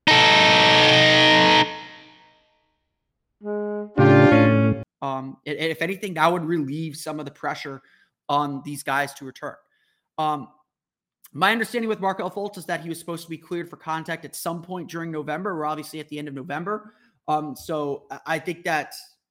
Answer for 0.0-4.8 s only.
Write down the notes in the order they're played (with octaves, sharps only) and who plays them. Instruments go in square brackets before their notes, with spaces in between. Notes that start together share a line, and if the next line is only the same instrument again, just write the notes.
[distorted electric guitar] D#4 A4
[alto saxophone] G#3
[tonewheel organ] A2 C#3 [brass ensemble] D4 F4 [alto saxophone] G4
[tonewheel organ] A2 [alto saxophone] C#4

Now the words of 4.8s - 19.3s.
Um, if anything, that would relieve some of the pressure on these guys to return. Um, my understanding with Markelle Fultz is that he was supposed to be cleared for contact at some point during November. We're obviously at the end of November. Um, so I think that